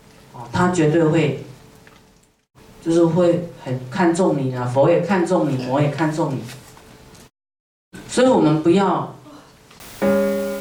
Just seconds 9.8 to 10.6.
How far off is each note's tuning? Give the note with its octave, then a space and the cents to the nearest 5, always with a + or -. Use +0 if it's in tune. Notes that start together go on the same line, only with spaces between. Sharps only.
G3 +45 C#4 +0